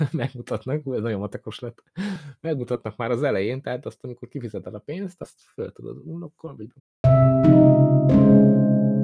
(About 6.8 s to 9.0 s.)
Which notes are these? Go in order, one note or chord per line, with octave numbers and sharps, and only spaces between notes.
C3 E5
C#3 F3 G#3 D#4
G#3 C#4 C5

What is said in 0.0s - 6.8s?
megmutatnak, ez nagyon matekos lett, megmutatnak már az elején, tehát azt, amikor kifizeted a pénzt, azt föl tudod unlockol, vagy